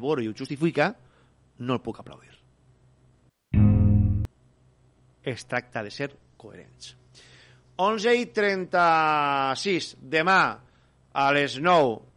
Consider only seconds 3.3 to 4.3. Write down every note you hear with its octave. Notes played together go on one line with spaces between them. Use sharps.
E1 G#2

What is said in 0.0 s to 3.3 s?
Boro i ho justifica, no el puc aplaudir.